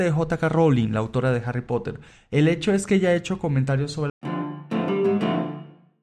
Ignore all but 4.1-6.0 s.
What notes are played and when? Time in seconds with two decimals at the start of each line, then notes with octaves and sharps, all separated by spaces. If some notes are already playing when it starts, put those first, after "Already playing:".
4.23 D2 D3 F3
4.71 D2 A2 D3 F3 A3
4.88 G3
5.04 G#2 G#3
5.21 D2 A2 D3 F3 A3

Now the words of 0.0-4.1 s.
de J.K. Rowling, la autora de Harry Potter. El hecho es que ella ha hecho comentarios sobre